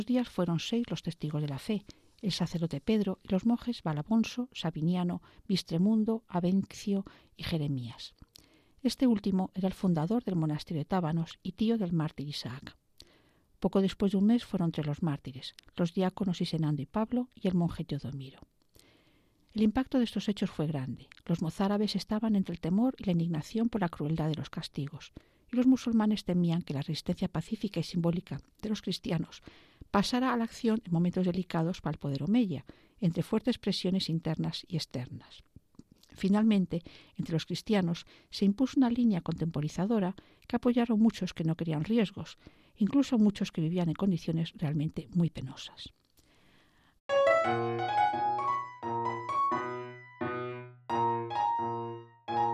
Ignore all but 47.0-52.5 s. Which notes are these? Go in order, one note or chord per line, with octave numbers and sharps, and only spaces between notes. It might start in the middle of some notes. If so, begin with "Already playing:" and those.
C#5
E5
A#2 F#5
F#5
G#5
F#5
B2 G#5
C#6
B5
A#2 A#5
B5
C#6
B2 B5
B2
A#2 A#5
G#5
A#5
A#2
A#2 G#5
A#5